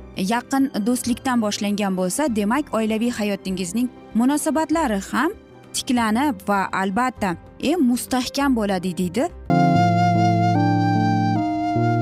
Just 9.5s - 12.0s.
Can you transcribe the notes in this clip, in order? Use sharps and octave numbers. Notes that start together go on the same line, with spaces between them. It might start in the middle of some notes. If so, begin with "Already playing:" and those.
Already playing: D3 F3 C4 D#4 F5
A2
A2
D4 G5
A3
D#4 F5
A#2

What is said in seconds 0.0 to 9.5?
yaqin do'stlikdan boshlangan bo'lsa demak oilaviy hayotingizning munosabatlari ham tiklanib va albatta eng mustahkam bo'ladi deydi